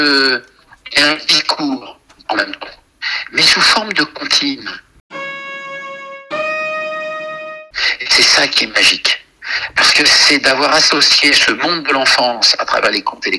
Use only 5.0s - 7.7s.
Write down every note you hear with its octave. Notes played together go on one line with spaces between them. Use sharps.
C#5
D#5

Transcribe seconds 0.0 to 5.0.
Euh, un discours en même temps, mais sous forme de comptine.